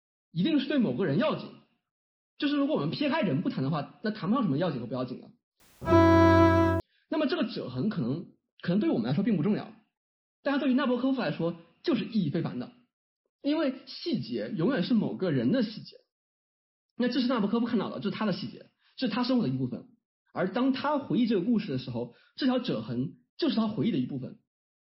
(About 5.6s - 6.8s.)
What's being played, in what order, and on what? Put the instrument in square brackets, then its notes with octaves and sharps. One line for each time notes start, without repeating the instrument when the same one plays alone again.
[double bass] F#2 E4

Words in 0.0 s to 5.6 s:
一定是对某个人要紧，就是如果我们撇开人不谈的话，那谈不上什么要紧和不要紧的。